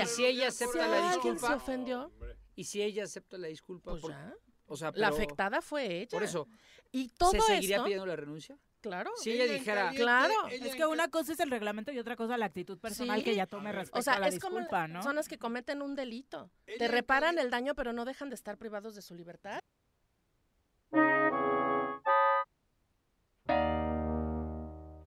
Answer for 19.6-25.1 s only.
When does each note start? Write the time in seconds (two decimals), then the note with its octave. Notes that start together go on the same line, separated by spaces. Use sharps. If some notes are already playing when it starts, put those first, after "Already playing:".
20.93 C#3 D#4
21.30 E2 C#3 C4 G#4 C#6
22.06 C#5 G5 A5 B5 D#6
23.49 D#2 A#3 D#4 D5 D#5 F5 F#5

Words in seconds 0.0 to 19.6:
y si ella acepta Si la alguien disculpa, se ofendió, y si ella acepta la disculpa, Pues por- ya. o sea, la afectada fue ella. Por eso, Y todo ¿se seguiría esto, pidiendo la renuncia? Claro. Si ella dijera, Claro. Es que una cosa es el reglamento y otra cosa la actitud personal Sí. que ya tome respecto O sea, a la es como ¿no? personas que cometen un delito. Ella Te reparan el daño, pero no dejan de estar privados de su libertad.